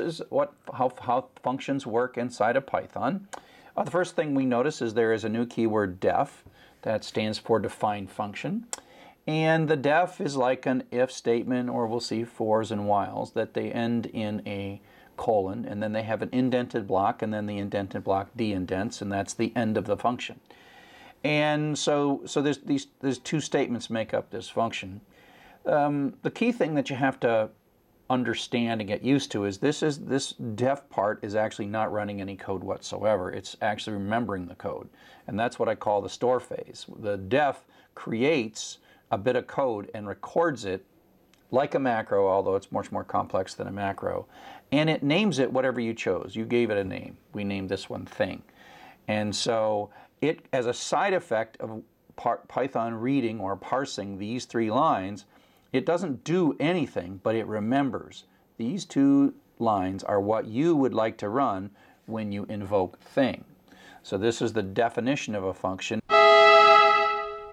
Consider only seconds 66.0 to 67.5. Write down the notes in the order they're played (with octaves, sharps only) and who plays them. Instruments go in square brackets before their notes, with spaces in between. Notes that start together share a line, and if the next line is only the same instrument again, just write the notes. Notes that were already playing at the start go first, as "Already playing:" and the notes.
[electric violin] G#4 E5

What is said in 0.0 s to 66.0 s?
is what how, how functions work inside of Python. Uh, the first thing we notice is there is a new keyword def that stands for define function. And the def is like an if statement, or we'll see fors and whiles, that they end in a colon, and then they have an indented block, and then the indented block de-indents, and that's the end of the function. And so, so there's these there's two statements make up this function. Um, the key thing that you have to understand and get used to is this is this def part is actually not running any code whatsoever. It's actually remembering the code, and that's what I call the store phase. The def creates a bit of code and records it like a macro, although it's much more complex than a macro, and it names it whatever you chose. You gave it a name. We named this one thing, and so it, as a side effect of Python reading or parsing these three lines it doesn't do anything, but it remembers. These two lines are what you would like to run when you invoke thing. So this is the definition of a function,